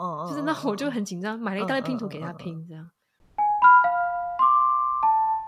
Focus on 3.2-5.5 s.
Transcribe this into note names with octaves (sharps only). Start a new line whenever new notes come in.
G#5
B5 F6
F5
C6 D6
A5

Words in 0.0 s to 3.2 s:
就是那我就很紧张，买了一大堆拼图给他拼，这样。